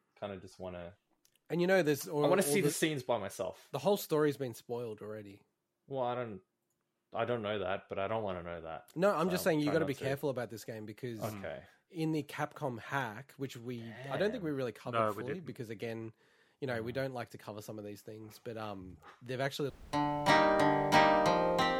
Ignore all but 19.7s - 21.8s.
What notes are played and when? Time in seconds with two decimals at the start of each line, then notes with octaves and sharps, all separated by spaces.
19.93 D3
20.26 G3 A#3 D#4 G4
20.59 D3
20.92 G3 A#3 D#4 G4
21.26 F3
21.58 C4 G4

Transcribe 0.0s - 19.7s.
kind of just want to and you know, there's All, I want to see the, the scenes by myself. the whole story's been spoiled already. Well, I don't I don't know that, but I don't want to know that. No, I'm So just saying you try got to be careful about this game because Okay. in the Capcom hack, which we I don't think we really covered No, fully because again, you know, we don't like to cover some of these things, but um, they've actually